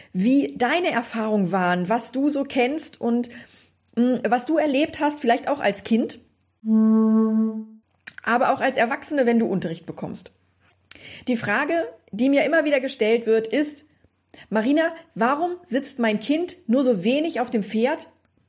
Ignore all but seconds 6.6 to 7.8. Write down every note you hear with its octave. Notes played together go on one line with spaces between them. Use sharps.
A3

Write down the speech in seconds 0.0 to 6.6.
wie deine Erfahrungen waren, was du so kennst und mh, hm, was du erlebt hast, vielleicht auch als Kind,